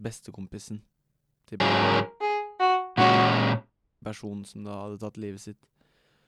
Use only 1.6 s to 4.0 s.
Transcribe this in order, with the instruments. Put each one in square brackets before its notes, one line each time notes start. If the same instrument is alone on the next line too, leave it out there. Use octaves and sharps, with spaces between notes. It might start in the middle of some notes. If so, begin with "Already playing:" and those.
Already playing: [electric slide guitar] G#2 F#3 C#4 G#4
[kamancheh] A#4
G#4
F#4
[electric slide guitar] A#2 G#3 C#4 [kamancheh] F#4